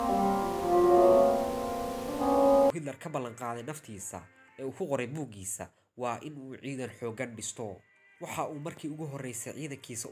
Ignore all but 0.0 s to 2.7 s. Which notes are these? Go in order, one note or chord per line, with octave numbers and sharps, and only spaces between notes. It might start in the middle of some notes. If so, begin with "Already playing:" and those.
Already playing: A#3 C4
G3
F3
F3
F3
F#3
A3 B3
A#3 C4
C4 D4
B3 C#4
A3 B3
A#3 C4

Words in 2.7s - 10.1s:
hitler ka ballan qaaday naftiisa ee uu ku qoray buuggiisa waa in uu ciidan xooggan dhisto. Waxa uu markii ugu horreysay ciidankiisa